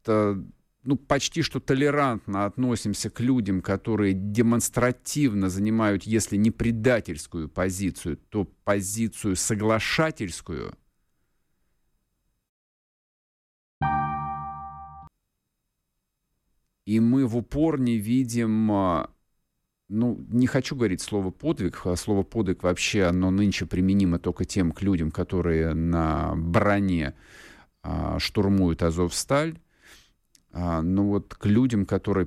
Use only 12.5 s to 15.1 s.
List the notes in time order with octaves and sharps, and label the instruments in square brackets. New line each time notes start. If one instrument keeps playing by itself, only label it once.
[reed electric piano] D2 G5 A#5 D6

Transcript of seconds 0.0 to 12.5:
а, ну, почти что толерантно относимся к людям, которые демонстративно занимают, если не предательскую позицию, то позицию соглашательскую.